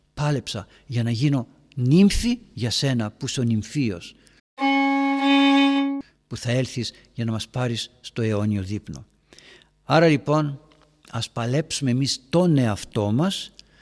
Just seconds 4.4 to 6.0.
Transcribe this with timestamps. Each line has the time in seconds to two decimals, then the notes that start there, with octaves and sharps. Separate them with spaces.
4.59 C#4
5.20 C#4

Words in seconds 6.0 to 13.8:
που θα έλθεις για να μας πάρεις στο αιώνιο δείπνο. Άρα λοιπόν ας παλέψουμε εμείς τον εαυτό μας